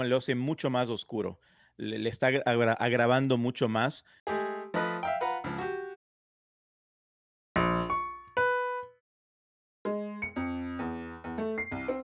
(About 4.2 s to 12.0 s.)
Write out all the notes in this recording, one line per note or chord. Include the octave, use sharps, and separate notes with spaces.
G#3 A3 G4 G#4
F3 A3 B4 D#5 B5 F#6
E5 F5 G5
F4 B4 F#5 A#5
C#2 F3
F#4 G4
A#1
C#6
B4
G#3
C#7
F2
E2
E2
A3
C7
C2
C4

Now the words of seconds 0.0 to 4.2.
le hace mucho más oscuro le, está agravando mucho más.